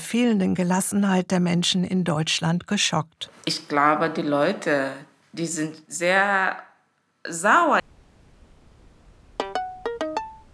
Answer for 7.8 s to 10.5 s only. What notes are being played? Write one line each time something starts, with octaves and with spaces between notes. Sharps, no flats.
G3
F#5
A#4
D#4
A5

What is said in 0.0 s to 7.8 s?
fehlenden Gelassenheit der Menschen in Deutschland geschockt. Ich glaube, die Leute, die sind sehr sauer